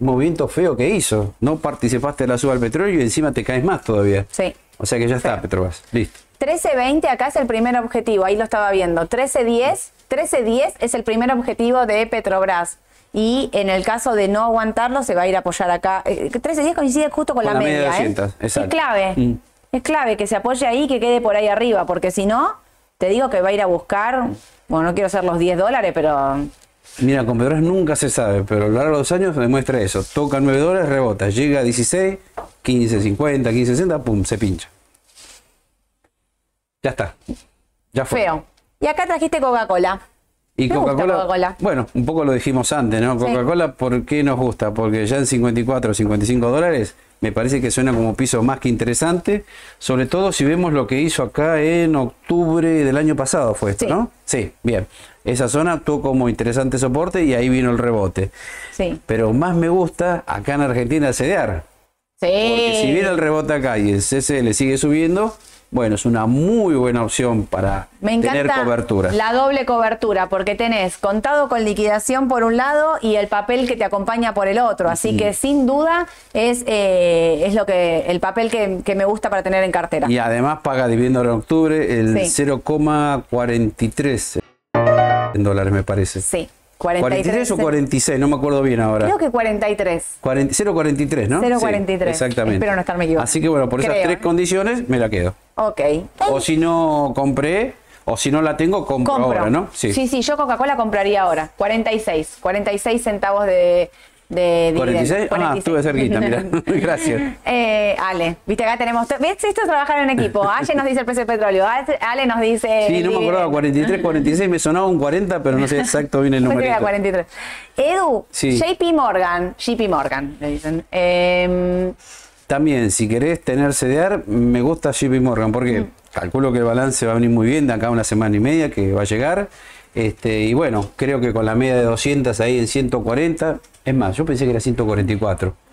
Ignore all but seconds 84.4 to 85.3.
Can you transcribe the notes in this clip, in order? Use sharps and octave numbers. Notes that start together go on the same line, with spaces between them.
A#2 D5
D#5
F#5
F#5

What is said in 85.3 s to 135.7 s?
en dólares, me parece. Sí. 43, o 46, no me acuerdo bien ahora. Creo que 43. 0,43, ¿no? 0,43. exactamente. Espero no estarme equivocando. Así que bueno, por esas tres condiciones me la quedo. Ok. O si no compré, o si no la tengo, compro, ahora, ¿no? Sí, sí, sí yo Coca-Cola compraría ahora. 46. 46 centavos de, de 46. Ah, estuve cerquita, mira. Gracias. Eh, Ale, viste, acá tenemos. ¿Ves? Esto es trabajar en equipo. Ale nos dice el precio del petróleo. Ale nos dice. Sí, no me acordaba, 43, 46, me sonaba un 40, pero no sé exacto bien el número. 43. Edu, JP Morgan, JP Morgan, le dicen. Eh, también, si querés tener CDR, me gusta JP Morgan, porque calculo que el balance va a venir muy bien de acá a una semana y media que va a llegar. Este, y bueno, creo que con la media de 200 ahí en 140, es más, yo pensé que era 144